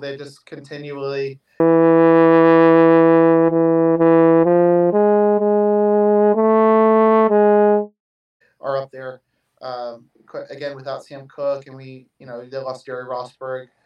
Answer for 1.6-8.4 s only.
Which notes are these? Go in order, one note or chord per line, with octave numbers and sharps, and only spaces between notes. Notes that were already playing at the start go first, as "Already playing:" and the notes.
Already playing: E3
E3
E3
F3
G#3
G#3
A3
G#3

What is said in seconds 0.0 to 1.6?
They just continually